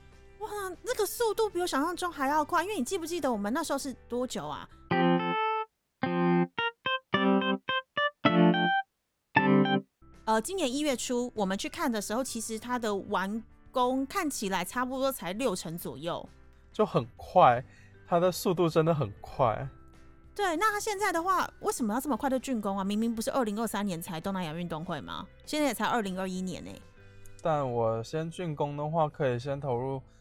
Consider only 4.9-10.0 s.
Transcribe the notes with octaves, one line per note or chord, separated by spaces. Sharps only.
F3 C4 G4
A4
F3 C4
A#4
C5
G3 C4 D5
C5
C5
D5
F3 A3 D4 E5
G5
D3 G3 C4 A5
G5